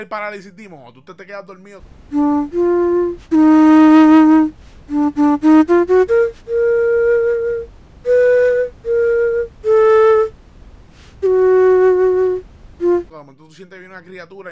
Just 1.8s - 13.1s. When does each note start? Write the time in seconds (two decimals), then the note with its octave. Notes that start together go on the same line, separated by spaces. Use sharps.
2.12 D4
2.53 F4
3.32 E4
3.35 D#4
4.89 D4
5.16 D4
5.42 D#4
5.69 F4
5.88 F#4
6.09 A#4
6.48 A#4
8.06 B4
8.85 A#4
9.65 A4
11.23 G4
11.26 F#4
12.81 F4